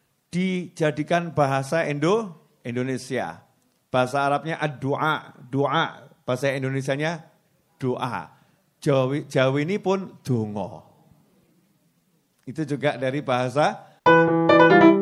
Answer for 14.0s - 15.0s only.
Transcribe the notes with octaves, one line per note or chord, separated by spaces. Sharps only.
E3 B4
E3
E3 D5
B4
G3 F4
E4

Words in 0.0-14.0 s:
dijadikan bahasa Indo Indonesia. Bahasa Arabnya ad-doa, doa. Bahasa Indonesianya doa. Jawi, Jawi ini pun dongo. Itu juga dari bahasa